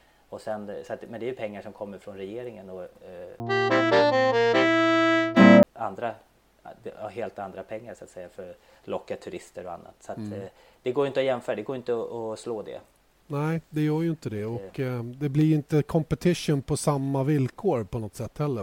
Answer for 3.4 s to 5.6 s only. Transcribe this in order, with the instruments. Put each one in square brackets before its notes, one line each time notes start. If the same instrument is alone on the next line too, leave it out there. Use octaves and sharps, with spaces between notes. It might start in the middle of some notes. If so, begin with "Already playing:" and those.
Already playing: [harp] A#2 F4
[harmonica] G4
G3 C4 E4
G3 A#3 D4
C4
A#3
G3 C4 E4
[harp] A#2 G3 C4 [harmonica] E4